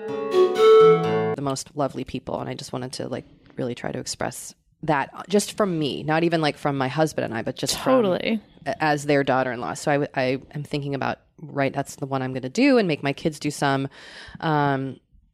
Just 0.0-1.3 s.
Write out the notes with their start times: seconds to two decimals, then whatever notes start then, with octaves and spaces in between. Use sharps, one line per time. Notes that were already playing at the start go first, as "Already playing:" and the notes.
Already playing: G#3 A3 G#4
0.08 C#3
0.32 B3 F#4
0.56 F#4 A4
0.80 E3
1.03 A2